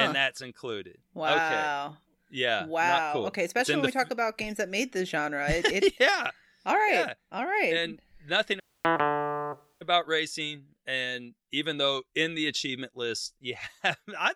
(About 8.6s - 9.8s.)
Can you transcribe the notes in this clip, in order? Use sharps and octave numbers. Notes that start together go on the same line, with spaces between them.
E3
D3